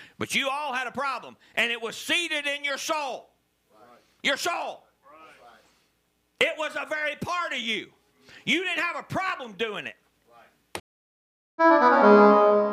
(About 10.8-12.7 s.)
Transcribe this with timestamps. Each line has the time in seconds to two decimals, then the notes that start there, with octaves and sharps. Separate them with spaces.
11.59 E4
11.70 D4
11.81 B3
11.91 C#4
12.02 G#3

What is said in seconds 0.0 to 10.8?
but you all had a problem, and it was seated in your soul. Your soul. It was a very part of you. You didn't have a problem doing it